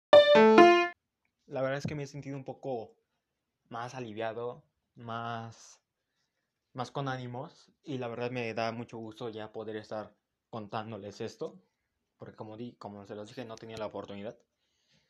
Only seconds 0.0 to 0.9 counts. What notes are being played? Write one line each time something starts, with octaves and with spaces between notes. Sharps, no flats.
D5
A3
F4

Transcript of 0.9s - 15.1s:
la verdad es que me he sentido un poco más aliviado, más más con ánimos y la verdad me da mucho gusto ya poder estar contándoles esto porque como, di, como se los dije, no tenía la oportunidad.